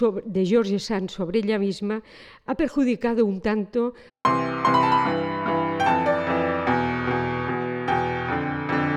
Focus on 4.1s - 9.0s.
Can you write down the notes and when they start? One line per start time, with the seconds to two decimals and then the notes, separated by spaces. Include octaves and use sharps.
4.25 C2 C3 E3 C6
4.65 C2 C3 E3 C6
4.74 B5
4.83 A5
4.92 B5
5.05 G2 E3
5.46 G2 E3
5.80 G5
5.86 F2 E3 A5
6.06 D5
6.27 F2 E3
6.67 E2 B2
7.07 E2 B2
7.48 E2 B2
7.88 E2 B2 G5
8.28 F2 D3
8.69 F2 D3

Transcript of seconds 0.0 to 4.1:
de George Sand sobre ella misma, ha perjudicado un tanto